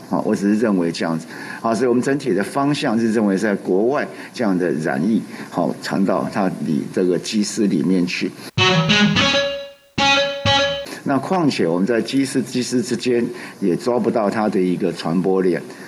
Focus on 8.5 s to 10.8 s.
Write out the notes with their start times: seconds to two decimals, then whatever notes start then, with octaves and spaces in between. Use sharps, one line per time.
8.58 F#3
8.89 G#3
9.16 B3
9.21 C#4
9.98 C#4
10.46 C#4